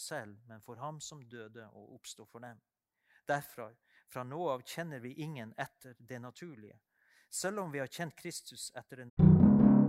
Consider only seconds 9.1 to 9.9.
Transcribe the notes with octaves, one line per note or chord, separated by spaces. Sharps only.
F#2 D#3 F#3
C#3 G#3 B3
C#3 G#3 B3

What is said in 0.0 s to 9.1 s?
selv, men for ham som døde og oppsto for dem. Derfra, fra nå av, kjenner vi ingen etter det naturlige. Selv om vi har kjent Kristus etter det